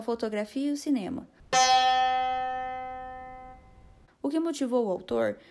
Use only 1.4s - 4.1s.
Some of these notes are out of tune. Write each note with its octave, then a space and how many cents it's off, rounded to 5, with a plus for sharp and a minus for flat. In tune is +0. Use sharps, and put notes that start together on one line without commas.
C4 -35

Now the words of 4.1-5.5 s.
o que motivou o autor